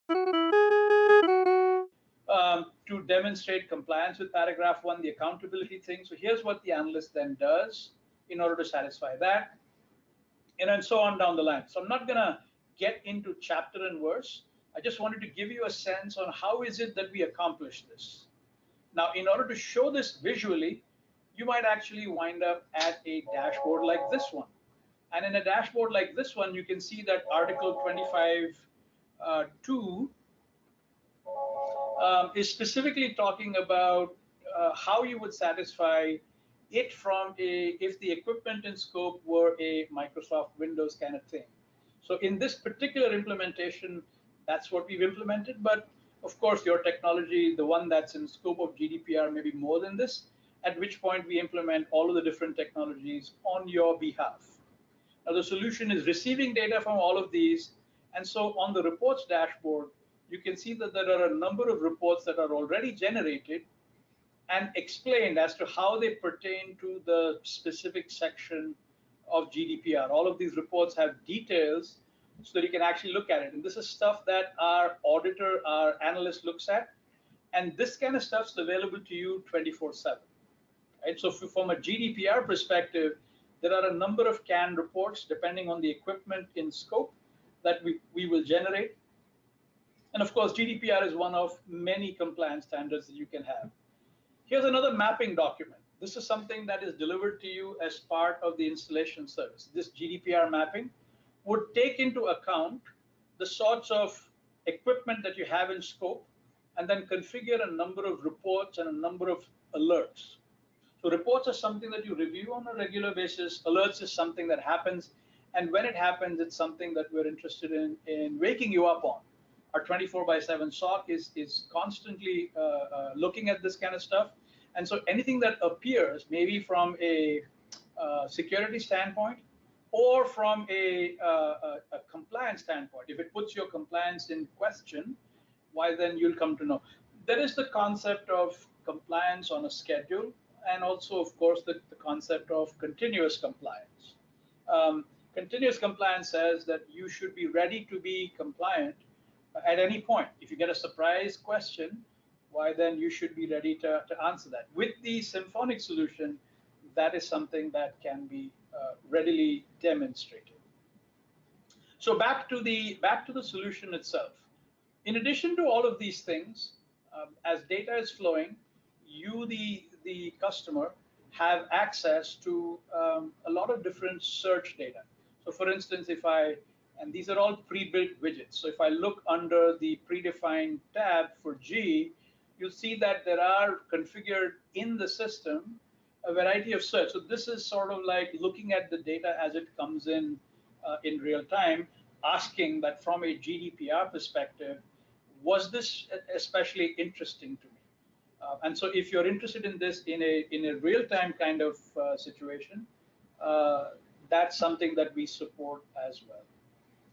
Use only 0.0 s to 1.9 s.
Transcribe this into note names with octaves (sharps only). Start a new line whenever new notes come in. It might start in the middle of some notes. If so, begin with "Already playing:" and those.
E4
F#4
F#4
E4
G#4
G#4
G#4
G#4
E4
F#4
F#4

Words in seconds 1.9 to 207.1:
um, to demonstrate compliance with paragraph one, the accountability thing. So here's what the analyst then does in order to satisfy that and then so on down the line. So I'm not going to get into chapter and verse. I just wanted to give you a sense on how is it that we accomplish this. Now, in order to show this visually, you might actually wind up at a dashboard like this one. And in a dashboard like this one, you can see that Article 25 uh, 2 um, is specifically talking about uh, how you would satisfy it from a if the equipment and scope were a Microsoft Windows kind of thing. So in this particular implementation, that's what we've implemented. But of course, your technology, the one that's in scope of GDPR, may be more than this. At which point we implement all of the different technologies on your behalf. Now the solution is receiving data from all of these. And so on the reports dashboard, you can see that there are a number of reports that are already generated and explained as to how they pertain to the specific section of GDPR. All of these reports have details so that you can actually look at it. And this is stuff that our auditor, our analyst looks at. And this kind of stuff is available to you 24 7. Right? So from a GDPR perspective, there are a number of CAN reports depending on the equipment in scope that we, we will generate. And of course, GDPR is one of many compliance standards that you can have. Here's another mapping document. this is something that is delivered to you as part of the installation service. This GDPR mapping would take into account the sorts of equipment that you have in scope and then configure a number of reports and a number of alerts. So reports are something that you review on a regular basis. Alerts is something that happens. And when it happens, it's something that we're interested in, in waking you up on. Our 24 by 7 SOC is, is constantly uh, uh, looking at this kind of stuff and so anything that appears, maybe from a uh, security standpoint or from a, uh, a, a, compliance standpoint, if it puts your compliance in question, why then you'll come to know. There is the concept of compliance on a schedule, and also, of course, the, the concept of continuous compliance. Um, continuous compliance says that you should be ready to be compliant at any point. If you get a surprise question, why then you should be ready to, to answer that. With the SIEMphonic solution, that is something that can be uh, readily demonstrated. So back to the back to the solution itself. In addition to all of these things, um, as data is flowing, you the the customer have access to um, a lot of different search data. So for instance, if I and these are all pre-built widgets. So if I look under the predefined tab for G, you'll see that there are configured in the system a variety of search. So this is sort of like looking at the data as it comes in uh, in real time, asking that from a GDPR perspective, was this especially interesting to me? Uh, and so if you're interested in this in a in a real-time kind of uh, situation, uh, that's something that we support as well.